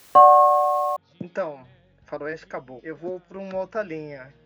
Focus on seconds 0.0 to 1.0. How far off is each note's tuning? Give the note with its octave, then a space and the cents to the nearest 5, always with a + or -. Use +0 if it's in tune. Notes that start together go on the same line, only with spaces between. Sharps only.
D5 +0 F#5 +0 C#6 -40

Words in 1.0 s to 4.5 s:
Então, Faroeste acabou. Eu vou para uma outra linha.